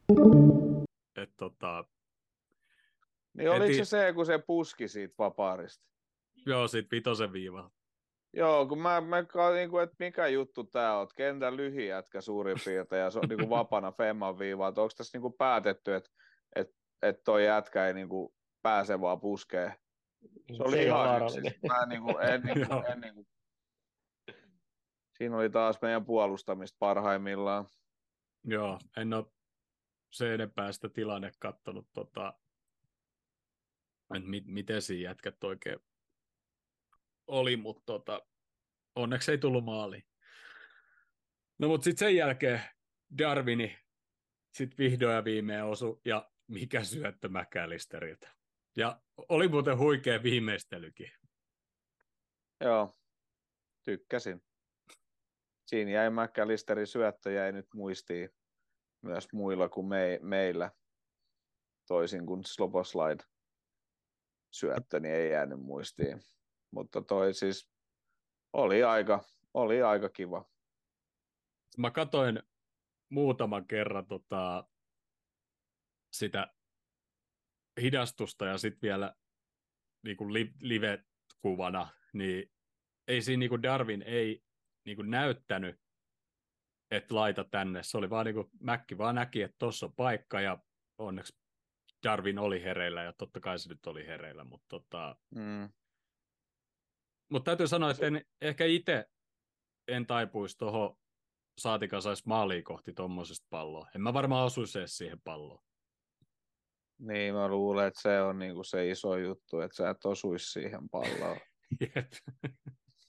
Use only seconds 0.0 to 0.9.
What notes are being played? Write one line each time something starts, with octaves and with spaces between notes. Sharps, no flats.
G#3
D4
A3
D3